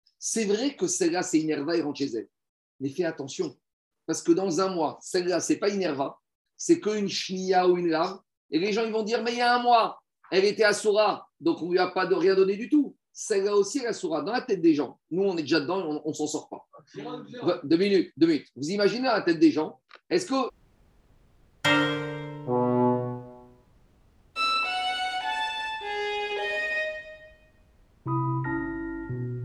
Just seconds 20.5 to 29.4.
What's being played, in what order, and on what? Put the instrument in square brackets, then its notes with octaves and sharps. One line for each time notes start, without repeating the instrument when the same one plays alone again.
[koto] D3 A#4 C5
[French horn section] B2
[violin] E6
F#5
A5
G#4
D#5
[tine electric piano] C3 E4 B5 D#6
G1 C#4 E4 A5 F6 A#6
B2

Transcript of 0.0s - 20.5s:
c'est vrai que celle-là c'est Inerva, elle rentre chez elle. Mais fais attention, parce que dans un mois, celle-là c'est pas Inerva, c'est qu'une chnia ou une lave. Et les gens ils vont dire, mais il y a un mois, elle était à Soura, donc on ne lui a pas de rien donné du tout. Celle-là aussi, elle a Soura dans la tête des gens. Nous, on est déjà dedans on ne s'en sort pas. Deux minutes, deux minutes. Vous imaginez la tête des gens Est-ce que.